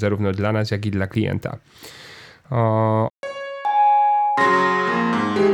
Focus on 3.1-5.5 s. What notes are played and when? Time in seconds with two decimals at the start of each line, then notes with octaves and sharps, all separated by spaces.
3.23 C#5
3.65 G#5
4.37 C#3 F#3 C6 A#6
4.87 F2 A#3
5.13 G#2
5.36 E3 G#3 G4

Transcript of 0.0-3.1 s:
zarówno dla nas, jak i dla klienta. O,